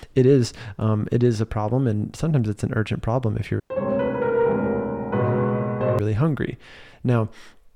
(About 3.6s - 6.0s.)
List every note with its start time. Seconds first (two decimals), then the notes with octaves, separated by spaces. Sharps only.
3.70 C5
3.76 E1 D2 C3 C#5
3.99 B4
4.15 B4
4.22 A#4
4.44 E1 D2 C3
5.12 C#2 B2 G#3 B4
5.81 B2 G#3 C5